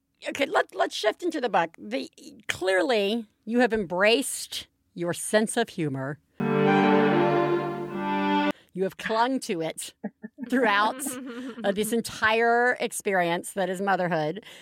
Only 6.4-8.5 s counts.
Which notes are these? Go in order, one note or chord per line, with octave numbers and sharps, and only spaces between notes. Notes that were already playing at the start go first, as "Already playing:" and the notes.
Already playing: D3 G3 A#3 D4
G5
F4
G3 D4